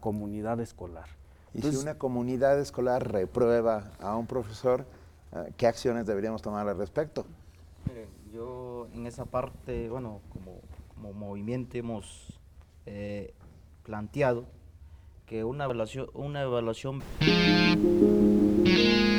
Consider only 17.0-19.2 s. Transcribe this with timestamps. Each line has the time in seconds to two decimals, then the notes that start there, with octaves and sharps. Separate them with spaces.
17.22 D#3
17.27 F3 G#3
17.46 G#2
17.64 G#2
17.83 F3
18.01 G#3
18.20 G#2
18.39 G#2
18.57 F3
18.66 F#3
18.76 G#3 A#3